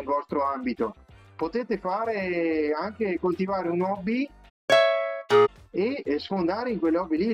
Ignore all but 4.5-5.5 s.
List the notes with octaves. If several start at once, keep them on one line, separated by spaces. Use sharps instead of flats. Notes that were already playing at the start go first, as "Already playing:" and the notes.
C#5 E5
A#2 G#4